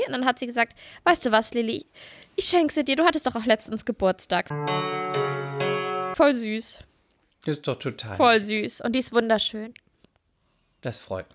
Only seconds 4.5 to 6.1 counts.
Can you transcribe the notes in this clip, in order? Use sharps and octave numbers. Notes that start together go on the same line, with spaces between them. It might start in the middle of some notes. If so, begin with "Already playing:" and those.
Already playing: D3
F#3
C#3
F#3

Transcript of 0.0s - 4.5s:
Und dann hat sie gesagt, weißt du was, Lilly, ich schenke sie dir, du hattest doch auch letztens Geburtstag.